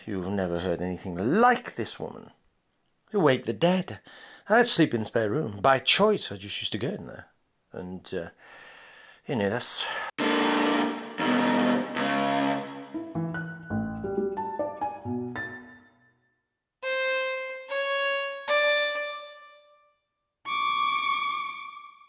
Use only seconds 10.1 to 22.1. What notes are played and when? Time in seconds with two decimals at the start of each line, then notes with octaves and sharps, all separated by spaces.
10.20 D3 A#3
11.19 D#2 B2
11.96 C#2 C#3
12.94 E4
13.15 E3
13.34 F#6
13.70 A1
14.04 G3
14.17 G3
14.37 A5
14.59 D5
14.81 G#5
15.05 B2
15.36 A6
16.83 C5
17.69 C#5
18.48 D5
20.46 C#6 D6